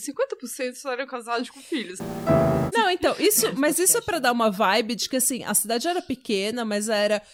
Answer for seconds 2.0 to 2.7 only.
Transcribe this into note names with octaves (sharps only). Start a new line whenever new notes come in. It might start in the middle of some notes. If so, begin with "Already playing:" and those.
Already playing: A#1 A2 E3 G3
F1 D#2 C#3 E3 E5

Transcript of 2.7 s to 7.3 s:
Não, então, isso, mas isso é pra dar uma vibe de que, assim, a cidade era pequena, mas era.